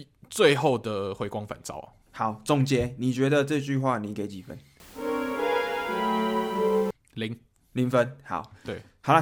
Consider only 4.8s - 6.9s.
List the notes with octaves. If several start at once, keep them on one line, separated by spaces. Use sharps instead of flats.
C4 D4 A#4 C#5
G#4 A#4 B4 F5 G#5
F#3 A3 G5 B5
G3 A4 C5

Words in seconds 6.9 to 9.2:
零。零分，好，对，好了。